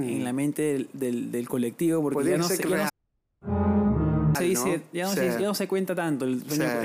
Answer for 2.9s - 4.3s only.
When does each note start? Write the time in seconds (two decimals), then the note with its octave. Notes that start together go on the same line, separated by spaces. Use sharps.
3.44 F2 G3 G#3
3.90 D2 A2 D#3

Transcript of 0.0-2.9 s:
en la mente del, del- del colectivo, porque ya no, se, que ya no real,